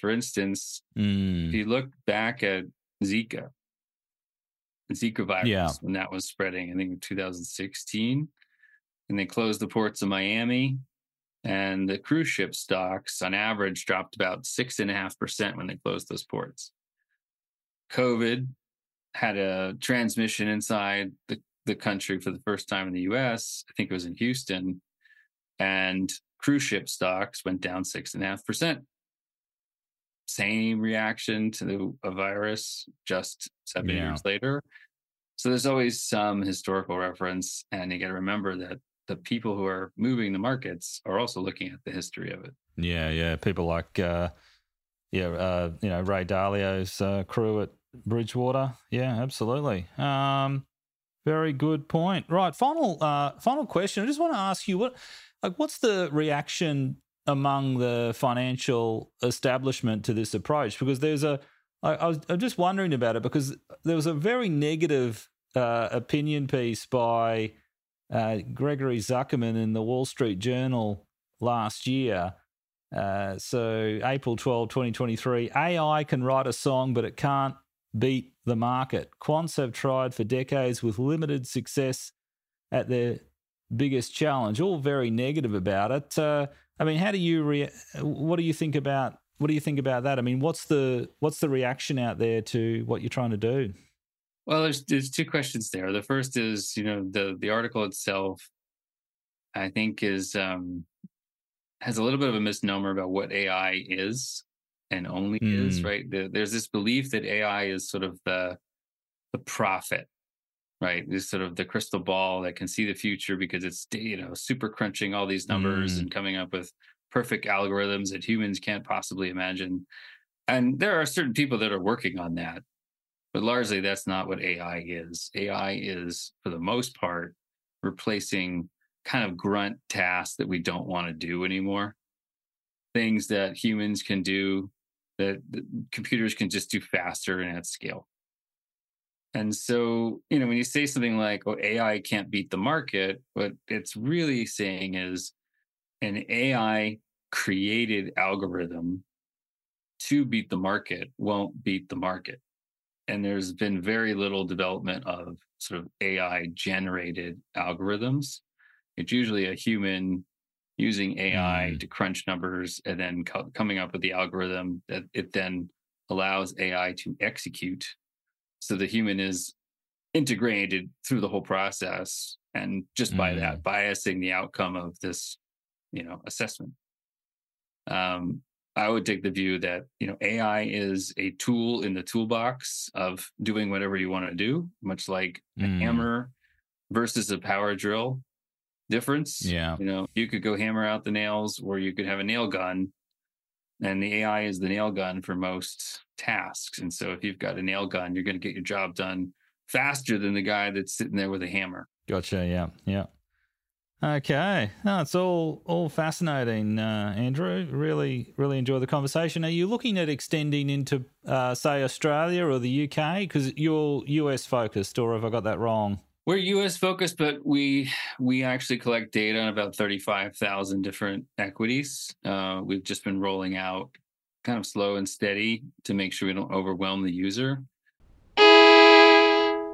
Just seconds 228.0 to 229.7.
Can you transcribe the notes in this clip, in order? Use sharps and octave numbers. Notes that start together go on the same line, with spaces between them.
E4 G#4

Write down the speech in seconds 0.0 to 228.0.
For instance, mm. if you look back at Zika, Zika virus, yeah. when that was spreading, I think in 2016, and they closed the ports of Miami and the cruise ship stocks on average dropped about six and a half percent when they closed those ports. COVID had a transmission inside the, the country for the first time in the US. I think it was in Houston. And cruise ship stocks went down six and a half percent. Same reaction to the, a virus just seven yeah. years later. So there's always some historical reference. And you got to remember that the people who are moving the markets are also looking at the history of it. Yeah, yeah. People like, uh, yeah, uh, you know, Ray Dalio's uh, crew at Bridgewater. Yeah, absolutely. Um, very good point. Right, final, uh, final question. I just want to ask you what, like, what's the reaction among the financial establishment to this approach? Because there's a, I, I was, I'm just wondering about it because there was a very negative uh, opinion piece by uh, Gregory Zuckerman in the Wall Street Journal last year. Uh, so, April 12, 2023, AI can write a song, but it can't beat the market. Quants have tried for decades with limited success at their biggest challenge. All very negative about it. Uh, I mean, how do you re- what do you think about what do you think about that? I mean, what's the what's the reaction out there to what you're trying to do? Well, there's there's two questions there. The first is, you know, the the article itself, I think, is um, has a little bit of a misnomer about what AI is and only mm. is. Hmm. Right? The, there's this belief that AI is sort of the the prophet, right? This sort of the crystal ball that can see the future because it's you know super crunching all these numbers mm. and coming up with perfect algorithms that humans can't possibly imagine. And there are certain people that are working on that but largely, that's not what AI is. AI is, for the most part, replacing kind of grunt tasks that we don't want to do anymore. Things that humans can do that computers can just do faster and at scale. And so, you know, when you say something like, oh, AI can't beat the market, what it's really saying is an AI created algorithm to beat the market won't beat the market and there's been very little development of sort of AI generated algorithms. It's usually a human using AI mm. to crunch numbers and then co- coming up with the algorithm that it then allows AI to execute. So the human is integrated through the whole process and just mm. by that biasing the outcome of this, you know, assessment. Um, I would take the view that, you know, AI is a tool in the toolbox of doing whatever you want to do, much like mm. a hammer versus a power drill. difference. Yeah. You know, you could go hammer out the nails or you could have a nail gun. And the AI is the nail gun for most tasks. And so if you've got a nail gun, you're going to get your job done faster than the guy that's sitting there with a hammer. Gotcha. Yeah. Yeah. Okay. No, it's all all fascinating, uh, Andrew. Really, really enjoy the conversation. Are you looking at extending into, uh, say, Australia or the UK? Because you're US focused, or have I got that wrong? We're US focused, but we we actually collect data on about thirty five thousand different equities. Uh, we've just been rolling out kind of slow and steady to make sure we don't overwhelm the user.